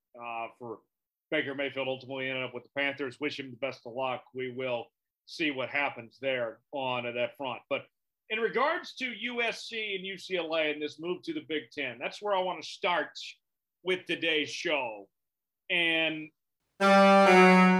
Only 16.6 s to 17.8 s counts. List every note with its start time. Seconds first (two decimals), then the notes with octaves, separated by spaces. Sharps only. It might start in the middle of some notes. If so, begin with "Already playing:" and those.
16.81 G3
17.26 F#3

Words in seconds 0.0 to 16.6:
uh, for Baker Mayfield ultimately ended up with the Panthers. Wish him the best of luck. We will see what happens there on that front. But in regards to USC and UCLA and this move to the Big Ten, that's where I want to start with today's show. And